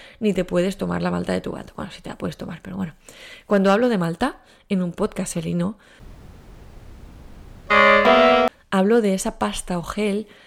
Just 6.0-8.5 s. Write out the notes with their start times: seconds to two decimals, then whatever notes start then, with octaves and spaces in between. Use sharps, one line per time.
7.70 G#3 C#5 D5
8.05 A#3 B3 E5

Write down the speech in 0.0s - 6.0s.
ni te puedes tomar la malta de tu gato. Bueno, sí te la puedes tomar, pero bueno. Cuando hablo de malta, en un podcast felino,